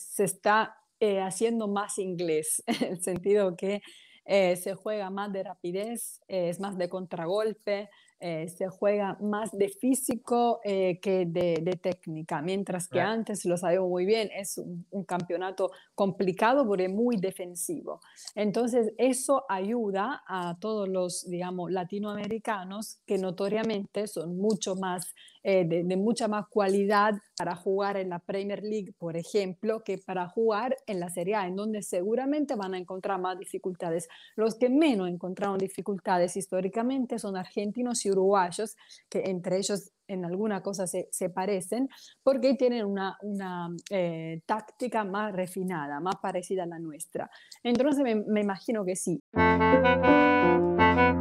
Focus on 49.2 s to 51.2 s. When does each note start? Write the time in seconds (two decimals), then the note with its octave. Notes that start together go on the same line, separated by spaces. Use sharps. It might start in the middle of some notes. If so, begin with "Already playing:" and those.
49.36 F2 A3
49.59 A3
49.72 C4
49.83 B3
50.02 B3 D4
50.42 F3
50.78 F2 A3
50.96 B3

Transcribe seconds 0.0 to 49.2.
Se está eh, haciendo más inglés, en el sentido que se juega más de rapidez, es más de contragolpe, eh, se juega más de físico eh, que de, de, técnica, mientras que antes, lo sabemos muy bien, es un, un, campeonato complicado porque muy defensivo. Entonces, eso ayuda a todos los, digamos, latinoamericanos que notoriamente son mucho más, eh, de, de, mucha más cualidad para jugar en la Premier League, por ejemplo, que para jugar en la Serie A, en donde seguramente van a encontrar más dificultades. Los que menos encontraron dificultades históricamente son argentinos y uruguayos, que entre ellos en alguna cosa se, se parecen, porque tienen una, una eh, táctica más refinada, más parecida a la nuestra. Entonces me, me, imagino que sí.